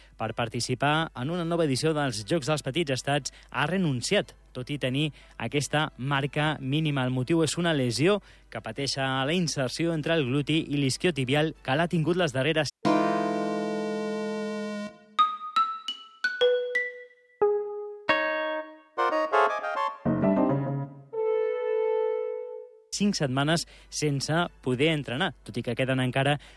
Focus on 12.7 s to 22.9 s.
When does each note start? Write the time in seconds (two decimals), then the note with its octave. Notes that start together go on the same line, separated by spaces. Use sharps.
12.85 E3 G#3 D#4 F4 A4 G5
15.19 D#6
15.56 E6
15.88 F#7
16.24 F#6
16.41 B4
16.75 B6
17.42 G#4
18.09 D#4 C#5
18.98 F4 A#4 C5 D5 F#5 C6
19.11 D#4 C#5 D#5 A#5
19.32 G#4 A4 C5 C#5 E5 F5
19.49 D#5 G#5 D6
19.63 D#5 F5 G5
19.76 C#5 A5 C6
20.05 F#1 D#4
20.22 G3 D4 E5
20.36 C4 D4 D#4 G4
20.49 C#3
20.66 C#3
21.15 A4 B4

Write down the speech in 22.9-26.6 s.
5 setmanes sense poder entrenar, tot i que queden encara